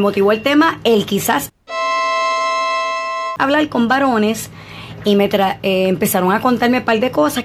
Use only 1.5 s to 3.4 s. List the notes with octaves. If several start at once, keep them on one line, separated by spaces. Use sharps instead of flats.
E5 C6